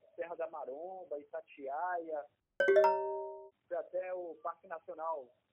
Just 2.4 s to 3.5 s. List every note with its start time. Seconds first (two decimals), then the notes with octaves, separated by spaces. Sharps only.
2.60 C#5
2.68 G4
2.76 D#5
2.84 A#5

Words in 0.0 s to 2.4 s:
Serra da Maromba, Itatiaia,